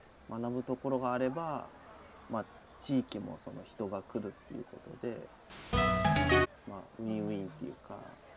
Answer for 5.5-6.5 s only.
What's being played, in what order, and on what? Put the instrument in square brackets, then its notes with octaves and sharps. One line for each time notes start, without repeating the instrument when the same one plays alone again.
[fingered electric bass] A#1 F#2 [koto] B3 E5
[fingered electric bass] D#3 G#3 [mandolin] G#5
[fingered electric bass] E2 C3 D4 [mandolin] C#4
[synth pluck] F#4 D#5